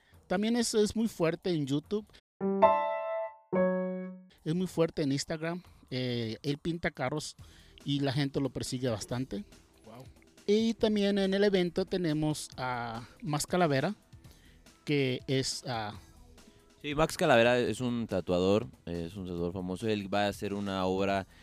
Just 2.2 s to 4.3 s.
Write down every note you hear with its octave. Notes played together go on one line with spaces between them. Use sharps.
G3
D5 E5 A5 C6
F#3 C#5